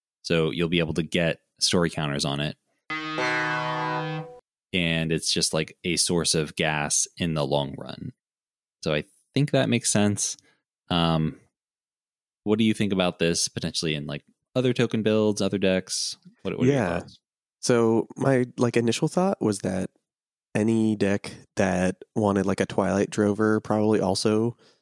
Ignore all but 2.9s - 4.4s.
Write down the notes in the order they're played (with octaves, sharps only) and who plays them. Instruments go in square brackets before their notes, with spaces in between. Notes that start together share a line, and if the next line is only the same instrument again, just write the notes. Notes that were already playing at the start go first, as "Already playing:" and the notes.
Already playing: [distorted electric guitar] D#3
[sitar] B2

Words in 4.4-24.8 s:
And it's just like a source of gas in the long run. So I think that makes sense. Um, what do you think about this potentially in like other token builds, other decks? What, what yeah. So my like initial thought was that any deck that wanted like a Twilight Drover probably also